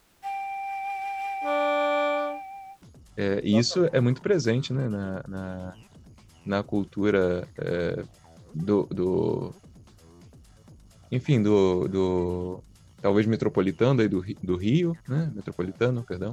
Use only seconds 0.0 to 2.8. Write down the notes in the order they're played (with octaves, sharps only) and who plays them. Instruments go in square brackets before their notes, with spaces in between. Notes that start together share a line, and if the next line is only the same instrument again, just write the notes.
[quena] G5
[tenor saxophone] D4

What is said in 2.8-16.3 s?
É, e isso é muito presente né, na, na, na cultura é, do, do, Enfim, do, do. Talvez metropolitano aí do, do Rio, né? Metropolitano, perdão.